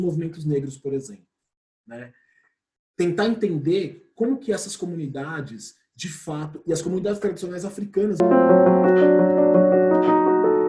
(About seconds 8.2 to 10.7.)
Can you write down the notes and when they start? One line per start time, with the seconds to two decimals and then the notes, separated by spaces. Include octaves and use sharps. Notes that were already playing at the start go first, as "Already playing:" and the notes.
Already playing: F#3 A3 F4
8.31 C4
8.49 F#3
8.66 F#3
8.84 F#4
9.01 D4
9.19 F#3
9.37 D4
9.54 F#3
9.72 F#4
9.91 D#4
10.08 D#4
10.26 F#4
10.44 A4